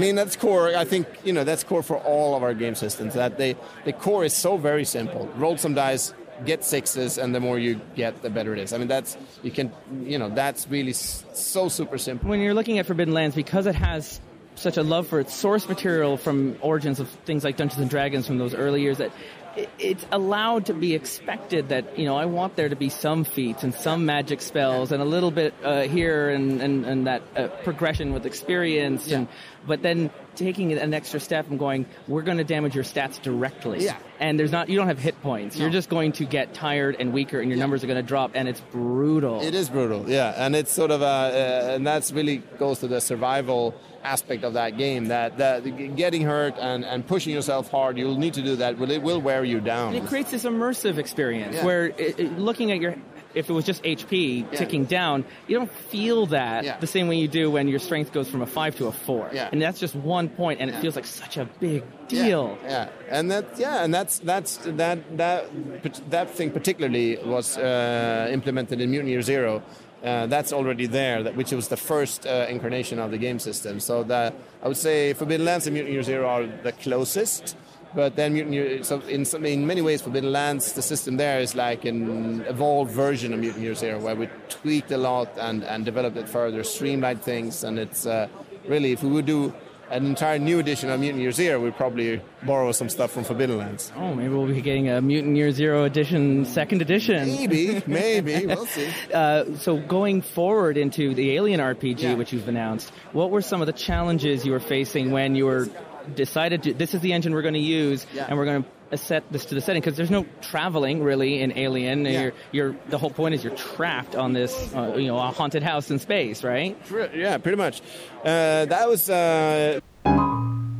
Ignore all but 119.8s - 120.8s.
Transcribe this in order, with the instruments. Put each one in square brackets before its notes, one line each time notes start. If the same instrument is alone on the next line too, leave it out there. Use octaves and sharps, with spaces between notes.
[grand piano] D2 G3 G#5 [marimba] C#4
[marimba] B5 C6 [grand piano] D#6
[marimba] A#2